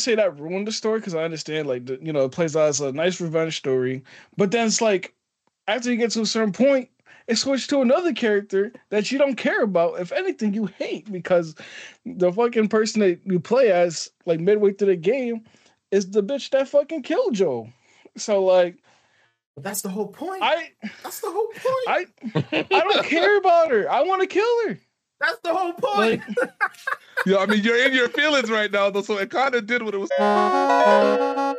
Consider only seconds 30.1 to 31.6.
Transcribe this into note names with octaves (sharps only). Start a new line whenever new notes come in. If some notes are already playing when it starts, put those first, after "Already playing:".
Already playing: C#5 D#5 F5
G#3
F#4
C#4
B4 F5
D#5
G#3
C#5
C#4 B4
C#4
C#4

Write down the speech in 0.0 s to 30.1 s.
say that ruined the story because I understand like the, you know it plays out as a nice revenge story, but then it's like after you get to a certain point, it switched to another character that you don't care about. If anything, you hate because the fucking person that you play as like midway through the game is the bitch that fucking killed Joe. So like that's the whole point. I that's the whole point. I I don't care about her. I want to kill her. That's the whole point. Like Yeah, I mean you're in your feelings right now though, so it kind of did what it was